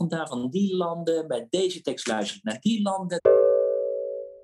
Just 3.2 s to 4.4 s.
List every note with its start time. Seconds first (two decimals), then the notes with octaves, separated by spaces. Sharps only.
3.25 G4 A4 B4 C#5 D#5